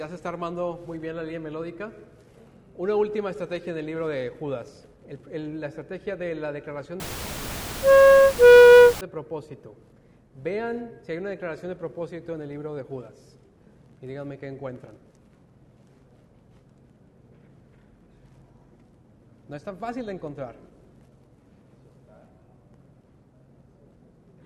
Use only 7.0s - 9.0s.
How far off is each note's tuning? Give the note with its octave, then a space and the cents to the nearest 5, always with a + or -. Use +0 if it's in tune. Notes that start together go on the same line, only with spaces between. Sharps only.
C#5 -30
B4 -25